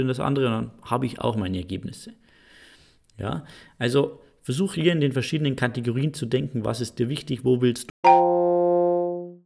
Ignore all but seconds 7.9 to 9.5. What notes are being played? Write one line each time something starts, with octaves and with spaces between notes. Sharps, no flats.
F3 G5 A#5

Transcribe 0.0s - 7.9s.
das andere, dann habe ich auch meine Ergebnisse. Ja, also versuch hier in den verschiedenen Kategorien zu denken, was ist dir wichtig, wo willst